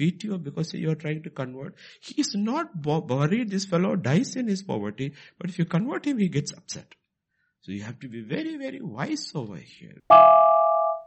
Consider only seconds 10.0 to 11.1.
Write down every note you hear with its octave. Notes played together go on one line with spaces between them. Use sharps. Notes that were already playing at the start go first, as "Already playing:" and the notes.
E5 F5 G#5 D6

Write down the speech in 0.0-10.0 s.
beat you because you're trying to convert. He is not worried. This fellow dies in his poverty, but if you convert him, he gets upset. So you have to be very, very wise over here.